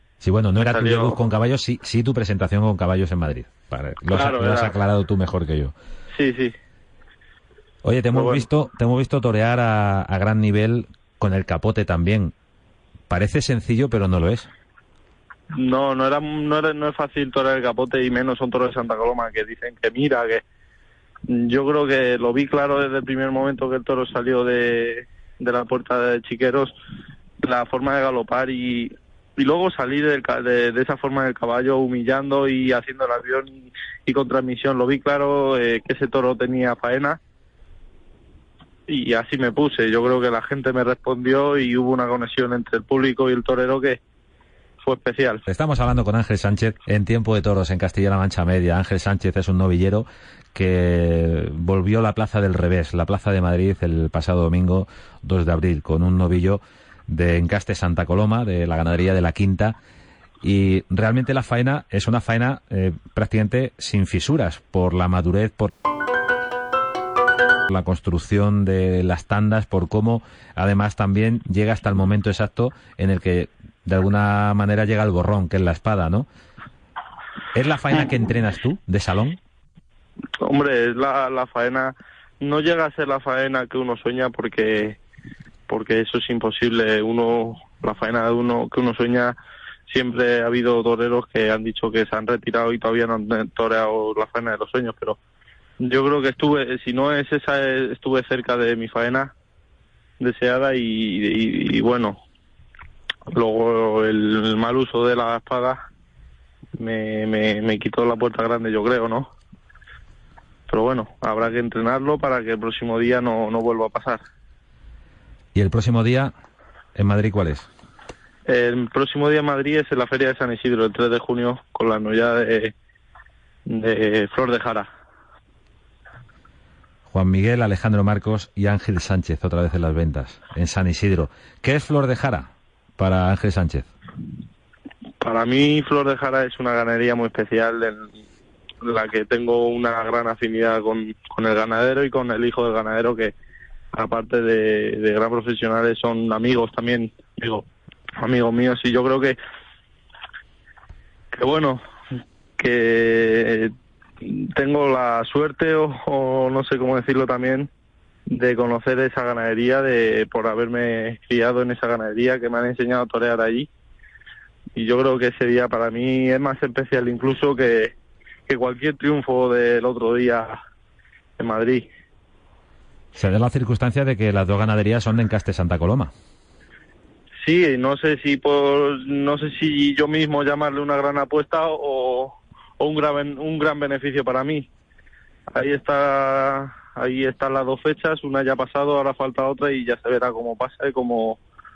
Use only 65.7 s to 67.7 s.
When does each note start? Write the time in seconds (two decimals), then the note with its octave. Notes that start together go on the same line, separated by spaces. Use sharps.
65.85 D4 C6
66.00 F#6
66.07 B3
66.14 G6
66.28 B3 F#6
66.51 B3
66.72 C5 E6
66.95 F#4
67.16 B3 D6
67.28 F#6
67.38 B3 G6
67.49 F#6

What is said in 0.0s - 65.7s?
Sí, bueno, no era tu debut con caballos, sí, sí tu presentación con caballos en Madrid. Vale, lo, has- Claro, lo has aclarado tú mejor que yo. Sí, sí. Oye, te hemos bueno. visto, te hemos visto torear a, a gran nivel con el capote también. Parece sencillo, pero no lo es. No, no era, no era, no es fácil torear el capote y menos son toros de Santa Coloma que dicen que mira, que yo creo que lo vi claro desde el primer momento que el toro salió de, de la puerta de Chiqueros, la forma de galopar y, y luego salir de, esa forma del caballo humillando y haciendo el avión y, con transmisión lo vi claro eh, que ese toro tenía faena y así me puse yo creo que la gente me respondió y hubo una conexión entre el público y el torero que fue especial. Estamos hablando con Ángel Sánchez en tiempo de toros en Castilla-La Mancha Media. Ángel Sánchez es un novillero que volvió a la Plaza del Revés, la Plaza de Madrid, el pasado domingo 2 de abril, con un novillo de Encaste Santa Coloma, de la ganadería de la Quinta. Y realmente la faena es una faena eh, prácticamente sin fisuras, por la madurez, por